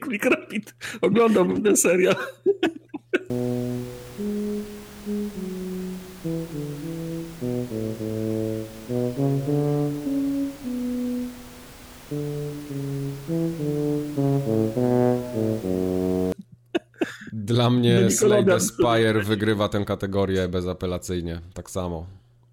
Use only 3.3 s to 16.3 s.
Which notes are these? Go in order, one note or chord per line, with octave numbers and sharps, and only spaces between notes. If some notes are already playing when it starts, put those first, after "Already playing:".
Already playing: B2
G#3
G#3
F#3
E3
D3
E3
B2
A2
A2
B2
C#3
D3
C#4
B3
D3
C#3
E3
D3
C#3
A2
B2
A2
F#2